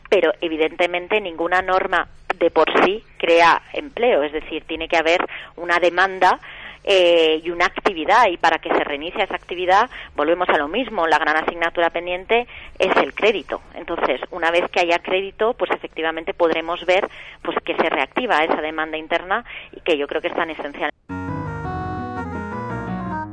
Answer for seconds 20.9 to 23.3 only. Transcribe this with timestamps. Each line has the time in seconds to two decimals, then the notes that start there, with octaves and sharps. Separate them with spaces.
21.09 F#2 A#4
21.28 G#1 B4
21.45 D#2 A#4
21.64 F1 F#4
21.80 G#2
21.98 B3
22.16 F2 A#4
22.25 G#4
22.31 G#3 A#4
22.51 A#2 B4
22.69 B1 A#4
22.87 F#3 F#4
22.99 F4
23.05 G#2
23.11 D#4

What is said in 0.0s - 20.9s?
Pero evidentemente ninguna norma de por sí crea empleo, es decir, tiene que haber una demanda eh, y una actividad y para que se reinicie esa actividad volvemos a lo mismo la gran asignatura pendiente es el crédito. Entonces una vez que haya crédito pues efectivamente podremos ver pues que se reactiva esa demanda interna y que yo creo que es tan esencial